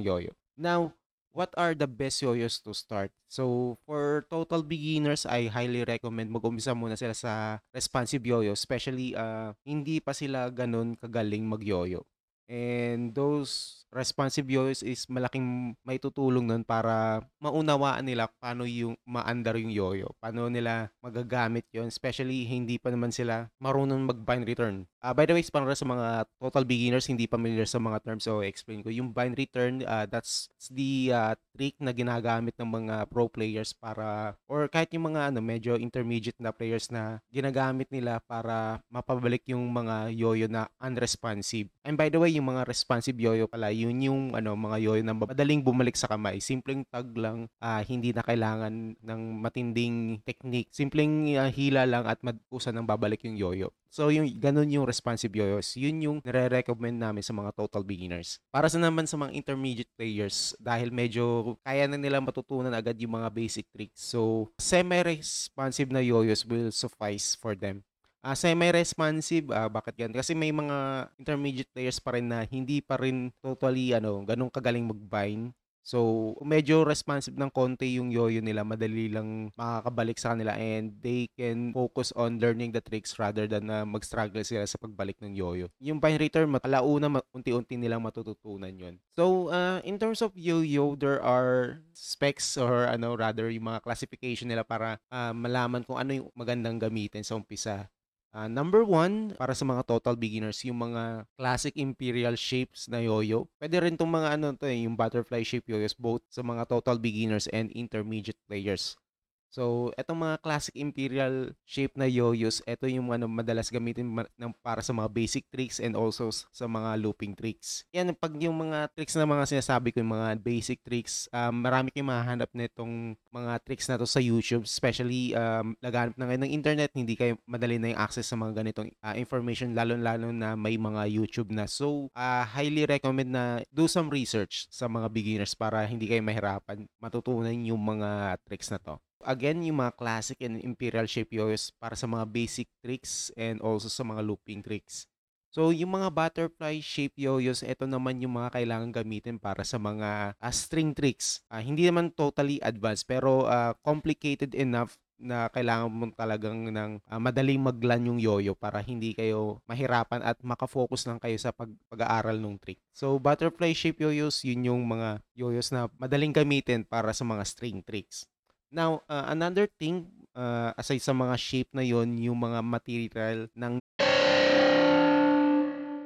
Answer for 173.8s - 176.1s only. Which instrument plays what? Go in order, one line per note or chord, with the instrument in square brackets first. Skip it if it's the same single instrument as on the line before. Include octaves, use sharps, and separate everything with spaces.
[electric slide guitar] D4 C5 C#5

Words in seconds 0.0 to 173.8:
ng yoyo. Now, what are the best yoyos to start? So, for total beginners, I highly recommend mag-umpisa muna sila sa responsive yoyo, especially uh, hindi pa sila ganun kagaling mag-yoyo. And those responsive yoyos is malaking may tutulong nun para maunawaan nila paano yung maandar yung yoyo. Paano nila magagamit yon especially hindi pa naman sila marunong mag-bind return. Uh, by the way, para sa mga total beginners, hindi familiar sa mga terms, so explain ko. Yung bind return, uh, that's the uh, trick na ginagamit ng mga pro players para, or kahit yung mga ano, medyo intermediate na players na ginagamit nila para mapabalik yung mga yoyo na unresponsive. And by the way, yung mga responsive yoyo pala, yun yung ano, mga yoyo na madaling bumalik sa kamay. Simpleng tag lang, uh, hindi na kailangan ng matinding technique. Simpleng uh, hila lang at madusan ng babalik yung yoyo. So, yung ganun yung responsive yoyos. Yun yung nire-recommend namin sa mga total beginners. Para sa naman sa mga intermediate players, dahil medyo kaya na nila matutunan agad yung mga basic tricks. So, semi-responsive na yoyos will suffice for them. Uh, semi-responsive, uh, bakit yan? Kasi may mga intermediate players pa rin na hindi pa rin totally ano, ganun kagaling mag-bind. So, medyo responsive ng konti yung yoyo nila, madali lang makakabalik sa kanila and they can focus on learning the tricks rather than na uh, mag-struggle sila sa pagbalik ng yoyo. Yung pine return, matalauna, unti-unti nilang matututunan yon. So, uh, in terms of yo-yo, there are specs or ano rather yung mga classification nila para uh, malaman kung ano yung magandang gamitin sa umpisa. Uh, number one, para sa mga total beginners, yung mga classic imperial shapes na yoyo. Pwede rin itong mga ano to eh, yung butterfly shape yoyos both sa mga total beginners and intermediate players. So, etong mga classic imperial shape na yoyos, ito yung ano madalas gamitin ng para sa mga basic tricks and also sa mga looping tricks. Yan, pag yung mga tricks na mga sinasabi ko, yung mga basic tricks, um, marami kayong mahanap nitong mga tricks na to sa YouTube, especially um, naghanap na ngayon ng internet, hindi kayo madali na yung access sa mga ganitong uh, information, lalo-lalo na may mga YouTube na. So, uh, highly recommend na do some research sa mga beginners para hindi kayo mahirapan matutunan yung mga tricks na to. Again, yung mga classic and imperial shape yoyos para sa mga basic tricks and also sa mga looping tricks. So, yung mga butterfly shape yoyos, ito naman yung mga kailangan gamitin para sa mga uh, string tricks. Uh, hindi naman totally advanced pero uh, complicated enough na kailangan mo talagang ng uh, madaling maglan yung yoyo para hindi kayo mahirapan at makafocus lang kayo sa pag- pag-aaral ng trick. So, butterfly shape yoyos, yun yung mga yoyos na madaling gamitin para sa mga string tricks. Now, uh, another thing, uh, aside sa mga shape na yon yung mga material ng